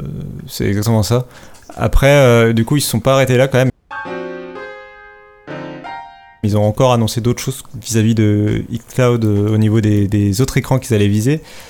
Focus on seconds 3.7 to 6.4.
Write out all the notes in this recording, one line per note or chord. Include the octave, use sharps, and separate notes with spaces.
G#5 A5 C#6 D#6 F6 G6
F3 C4 D4 F#4
G#4 C5
D3 F3 C4 D#4
F5 G5 A#5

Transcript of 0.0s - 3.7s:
c'est exactement ça. Après, euh, du coup, ils se sont pas arrêtés là quand même.